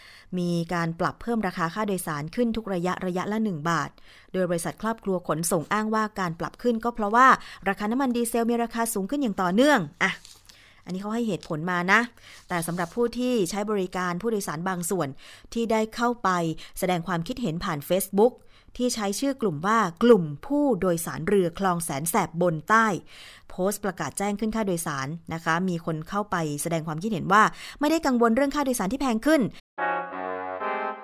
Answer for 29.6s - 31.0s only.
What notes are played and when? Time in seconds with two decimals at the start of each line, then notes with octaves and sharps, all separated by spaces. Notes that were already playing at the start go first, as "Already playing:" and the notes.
29.78 F3 C#4 D#4 F#4
30.12 F#2
30.61 G#3 A3 C4 G4